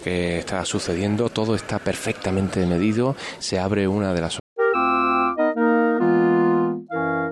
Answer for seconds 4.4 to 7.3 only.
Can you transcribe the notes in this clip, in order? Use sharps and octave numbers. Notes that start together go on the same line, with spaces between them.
G4 A#4
D2 C4 F4 G5 D6 E6
B3 D#4 A#4 D#5
A#3 D#4 A#4
E3 G#3 A#3 B3 F4
F#2 E3 C#4 E4 A#4 F5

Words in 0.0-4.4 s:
que está sucediendo, todo está perfectamente medido, se abre una de las